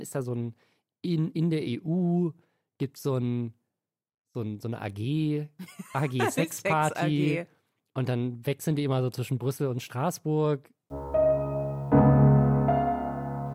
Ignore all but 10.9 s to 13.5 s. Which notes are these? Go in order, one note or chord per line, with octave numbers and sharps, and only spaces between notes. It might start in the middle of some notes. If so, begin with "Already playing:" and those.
Already playing: C#2 C#3
D#5
C#2 C#3 G#3 B3
F5